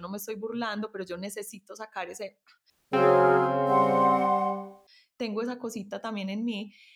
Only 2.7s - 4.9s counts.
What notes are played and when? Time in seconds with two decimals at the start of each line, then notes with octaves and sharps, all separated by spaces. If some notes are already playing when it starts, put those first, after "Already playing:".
2.93 C#3 F#3 C4 G#4 F6
3.69 G3 F#5 C6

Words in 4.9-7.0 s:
tengo esa cosita también en mí